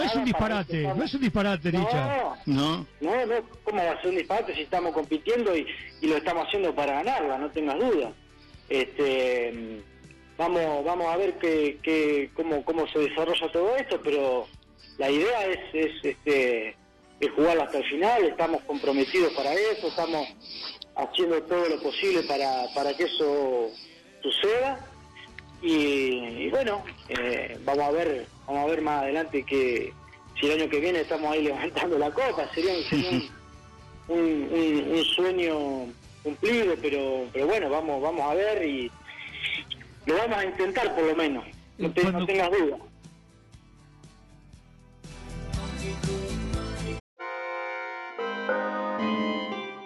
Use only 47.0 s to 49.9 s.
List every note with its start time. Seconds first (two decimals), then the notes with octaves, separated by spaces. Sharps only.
47.19 F4 G#4 A#4 C5 F#5
48.19 G#3 C4 F4 A#4 C5 G5 B5
48.49 B3 D#4 C5
48.99 A3 D4 D#4 B5 C6
49.52 G4 D6